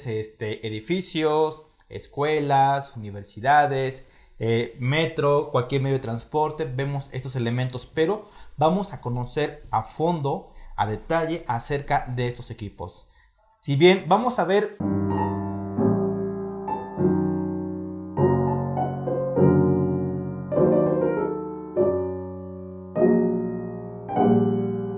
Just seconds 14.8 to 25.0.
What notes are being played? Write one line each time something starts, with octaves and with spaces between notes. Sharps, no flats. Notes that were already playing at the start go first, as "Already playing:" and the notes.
Already playing: A1 G2 D#3 G3
A#5
A5
A1 A2 G3
A5
F#2 D#3 F#3
F#1 F#2 F#3 A#5
A5
F#5
C5
F#1 F#2 D3 F#3 A#4
D5
D#2 D#3 F#3 C5
D5
C5
A#4
A4
F#2 F#3 D5
A#1 A#2 F#3 D#5
G5
A#1 A#2 G3 F#5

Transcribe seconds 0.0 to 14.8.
este, edificios, escuelas, universidades, eh, metro, cualquier medio de transporte. Vemos estos elementos, pero vamos a conocer a fondo, a detalle, acerca de estos equipos. Si bien vamos a ver,